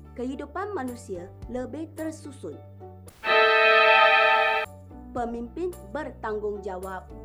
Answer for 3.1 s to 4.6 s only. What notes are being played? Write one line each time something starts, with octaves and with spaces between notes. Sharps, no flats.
A4 D#5 E5 G5 A5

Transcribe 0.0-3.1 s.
kehidupan manusia lebih tersusun.